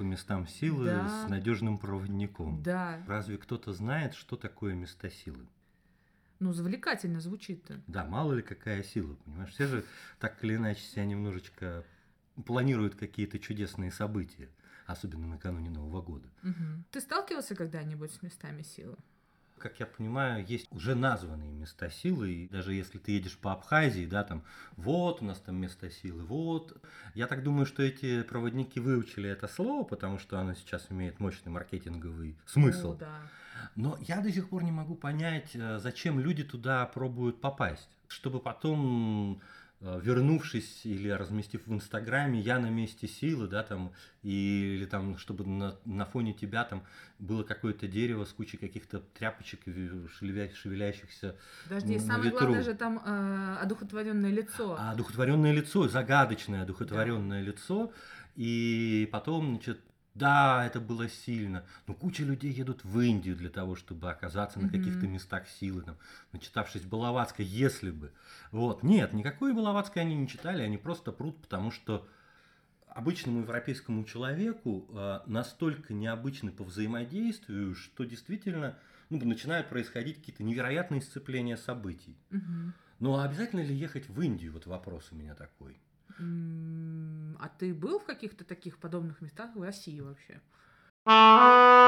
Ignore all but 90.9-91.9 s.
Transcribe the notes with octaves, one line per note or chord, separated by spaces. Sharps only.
A3
B3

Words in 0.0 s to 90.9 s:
местам силы Да. с надежным проводником. Да, Разве кто-то знает, что такое места силы? ну завлекательно звучит-то. Да, мало ли какая сила, понимаешь? Все же так или иначе себя немножечко планируют какие-то чудесные события, особенно накануне Нового года. Мгм. Ты сталкивался когда-нибудь с местами силы? Как я понимаю, есть уже названные места силы, и даже если ты едешь по Абхазии, да, там, вот у нас там место силы, вот. Я так думаю, что эти проводники выучили это слово, потому что оно сейчас имеет мощный маркетинговый смысл. О, да. Но я до сих пор не могу понять, э, зачем люди туда пробуют попасть. Чтобы потом, вернувшись или разместив в Инстаграме, я на месте силы, да, там, и- или там, чтобы на, на фоне тебя там было какое-то дерево с кучей каких-то тряпочек, шевеля- шевелящихся, Подожди, на самое ветру. главное же там э, одухотворенное лицо. а одухотворенное лицо, загадочное одухотворенное лицо, и потом, значит, да, это было сильно. Но куча людей едут в Индию для того, чтобы оказаться на каких-то местах силы, там, начитавшись Балаватской, если бы. Вот. Нет, никакой Балаватской они не читали, они просто прут, потому что обычному европейскому человеку э, настолько необычны по взаимодействию, что действительно ну, начинают происходить какие-то невероятные сцепления событий. Ну, а обязательно ли ехать в Индию? Вот вопрос у меня такой. А ты был в каких-то таких подобных местах в России вообще?